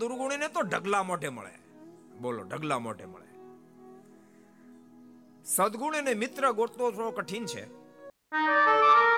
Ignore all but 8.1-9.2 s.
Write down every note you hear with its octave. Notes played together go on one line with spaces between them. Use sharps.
D#4
D5
A4
D6
A#4